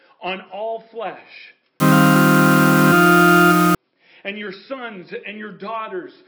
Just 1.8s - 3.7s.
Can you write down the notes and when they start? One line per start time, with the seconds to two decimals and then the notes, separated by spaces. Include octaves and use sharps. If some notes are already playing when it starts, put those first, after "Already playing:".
Already playing: D#3 G3 C4
1.92 F5
2.16 F4
2.92 F3 D#4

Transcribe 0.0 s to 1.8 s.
on all flesh.